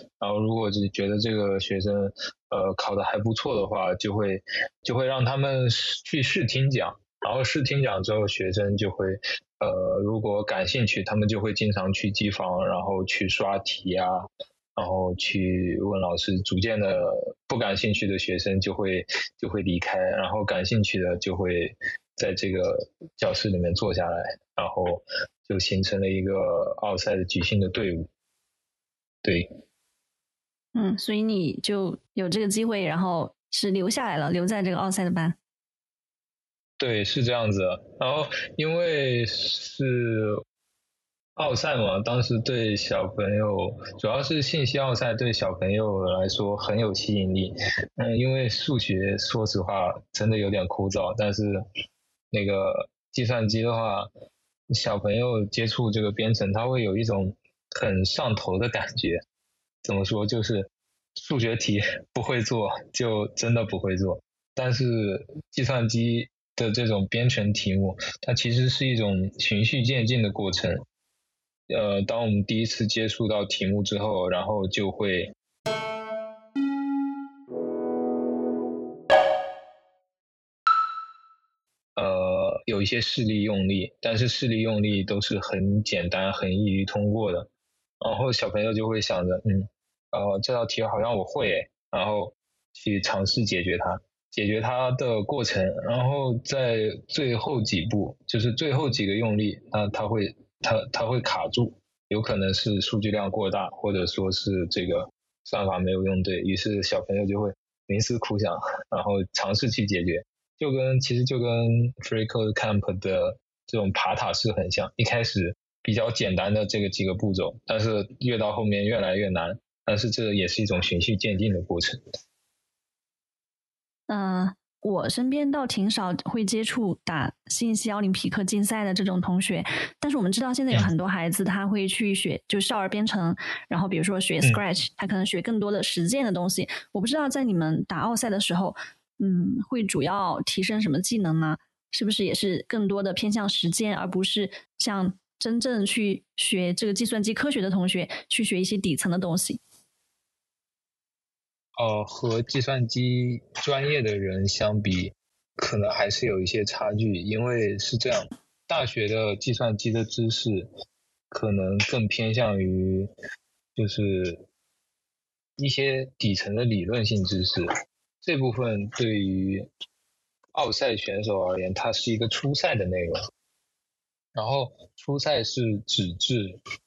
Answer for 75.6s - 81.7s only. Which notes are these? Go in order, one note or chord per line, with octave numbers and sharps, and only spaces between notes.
A3
C#4
E2 B2 D3 B3
C#5 D#5 F#5
E6